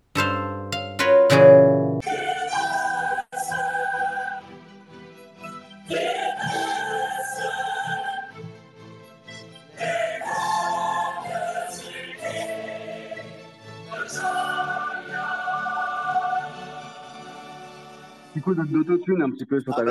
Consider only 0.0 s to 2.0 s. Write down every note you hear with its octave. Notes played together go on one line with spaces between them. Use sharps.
G2 A4 C5 F5
F5
F4 F#4 A#4 B4 C#5
A#2 C#3 E3 F#4 G#4